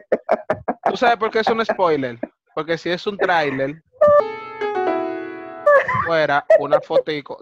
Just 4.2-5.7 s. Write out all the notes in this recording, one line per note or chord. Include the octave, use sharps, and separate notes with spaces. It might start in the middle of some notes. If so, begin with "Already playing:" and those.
Already playing: G#4 A4
G#4
F#4
E4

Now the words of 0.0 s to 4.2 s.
¿Tú sabes por qué es un spoiler? Porque si es un tráiler,